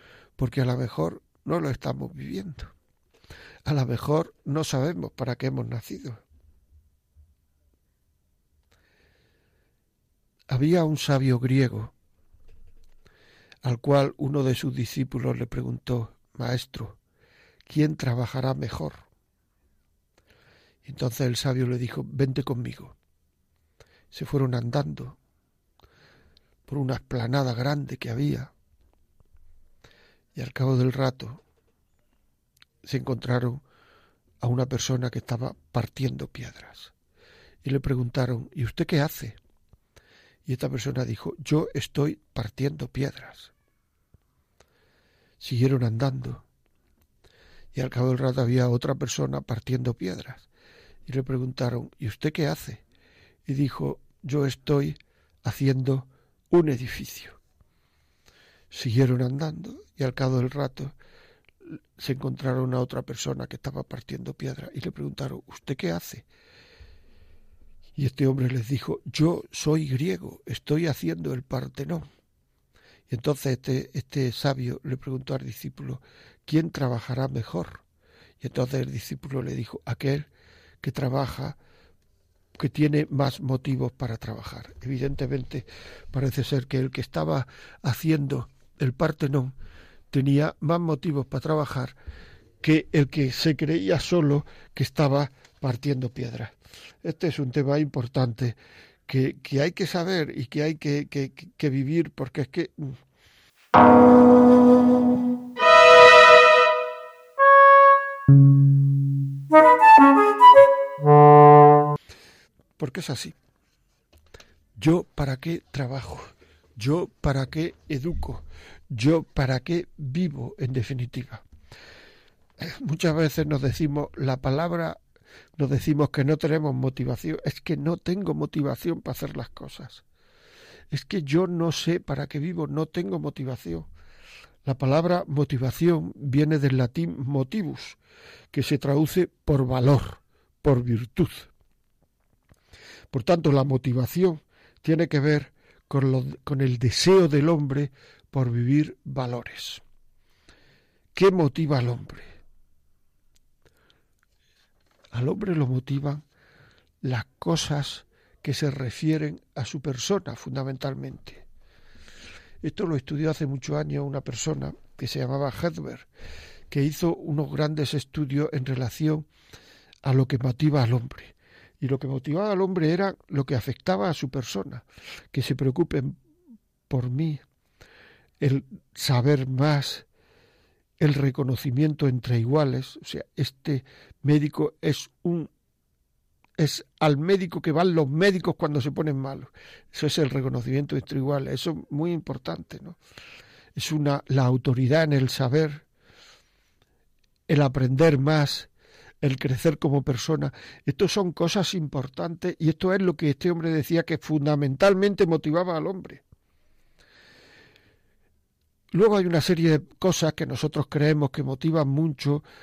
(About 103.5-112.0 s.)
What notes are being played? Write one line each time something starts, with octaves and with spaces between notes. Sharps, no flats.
F2 G#2 C#3 B3
B4 D#5 E5
C#5
C#3
D#4
B4
A5
C#4
G#4
B5
C#5
D3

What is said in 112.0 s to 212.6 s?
porque es así. Yo para qué trabajo, yo para qué educo, yo para qué vivo en definitiva. Muchas veces nos decimos la palabra, nos decimos que no tenemos motivación, es que no tengo motivación para hacer las cosas. Es que yo no sé para qué vivo, no tengo motivación. La palabra motivación viene del latín motivus, que se traduce por valor, por virtud. Por tanto, la motivación tiene que ver con, con el deseo del hombre por vivir valores. ¿Qué motiva al hombre? Al hombre lo motivan las cosas que se refieren a su persona fundamentalmente. Esto lo estudió hace muchos años una persona que se llamaba Hedberg, que hizo unos grandes estudios en relación a lo que motiva al hombre. Y lo que motivaba al hombre era lo que afectaba a su persona, que se preocupen por mí, el saber más, el reconocimiento entre iguales, o sea, este médico es un es al médico que van los médicos cuando se ponen malos. Eso es el reconocimiento entre iguales, eso es muy importante, ¿no? Es una la autoridad en el saber, el aprender más, el crecer como persona. Estos son cosas importantes y esto es lo que este hombre decía que fundamentalmente motivaba al hombre. Luego hay una serie de cosas que nosotros creemos que motivan mucho